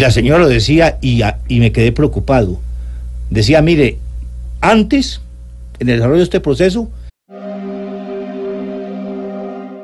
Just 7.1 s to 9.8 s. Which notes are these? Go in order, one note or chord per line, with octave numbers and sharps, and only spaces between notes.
G3 B3 C4 G4 D#5 F5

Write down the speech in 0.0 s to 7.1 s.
la señora lo decía y, y me quedé preocupado. Decía, mire, antes, en el desarrollo de este proceso,